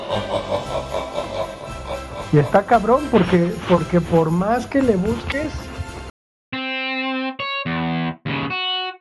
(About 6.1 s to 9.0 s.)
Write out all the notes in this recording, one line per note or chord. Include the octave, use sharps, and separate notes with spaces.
C4
C#5
E2
D#2 C#3
F#4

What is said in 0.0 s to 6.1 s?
Y está cabrón porque, porque por más que le busques,